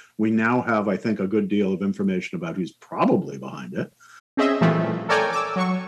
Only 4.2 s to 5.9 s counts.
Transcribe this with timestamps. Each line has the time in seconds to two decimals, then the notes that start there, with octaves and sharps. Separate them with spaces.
4.37 C4 C#4 G#4 D#5 E5
4.61 A#2 E3 F3 G3 A3
5.09 A4 A#4 C#5 D5 G5 G#5
5.32 D6 E6
5.56 F#3 C#6